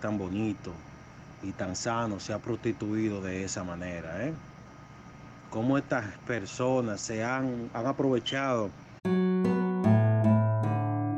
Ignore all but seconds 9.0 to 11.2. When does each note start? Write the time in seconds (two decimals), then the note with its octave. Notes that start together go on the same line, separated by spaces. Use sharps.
9.05 F#3
9.44 B3
9.84 A2
10.24 A2
10.63 D3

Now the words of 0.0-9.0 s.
tan bonito y tan sano se ha prostituido de esa manera. ¿eh? Cómo estas personas se han, han aprovechado